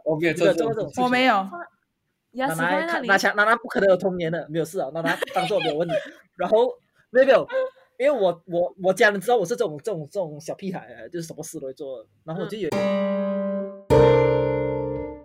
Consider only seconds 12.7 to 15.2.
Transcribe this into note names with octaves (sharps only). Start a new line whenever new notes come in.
G3 G#3
C2 D4 A4 A#4 C5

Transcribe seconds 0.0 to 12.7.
我没有做做这种过这种事情？我没有，牙齿拿来放在那里，看拿枪，拿他不可能有。童年的，没有。事啊，那他当做没有。问题。然后没有。没有，因为我我我家人知道我是这种这种这种小屁孩，就是什么事都会做的。然后我就有。